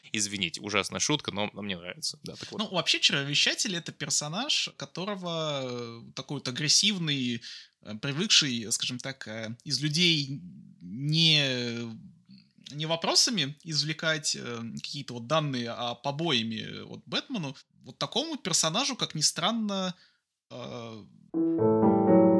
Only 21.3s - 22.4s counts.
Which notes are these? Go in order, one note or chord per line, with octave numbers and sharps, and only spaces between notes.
E3
A2 A3
E3 G3
E3 F#3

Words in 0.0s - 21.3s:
Извините, ужасная шутка, но, но мне нравится, да, так вот. Ну, вообще, Чаровещатель— это персонаж, которого э, такой вот агрессивный, э, привыкший, скажем так, э, из людей не не вопросами извлекать э, какие-то вот данные, а побоями вот Бэтмену, вот такому персонажу, как ни странно, э,